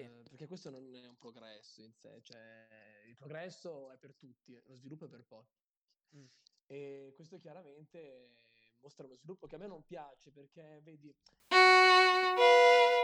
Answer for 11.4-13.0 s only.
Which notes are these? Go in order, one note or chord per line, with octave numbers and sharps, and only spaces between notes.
F#4
B4 F5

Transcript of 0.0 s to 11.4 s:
Eh, perché questo non è un progresso in sé, cioè il progresso è per tutti, lo sviluppo è per pochi. Mm. E questo chiaramente mostra uno sviluppo che a me non piace perché, vedi,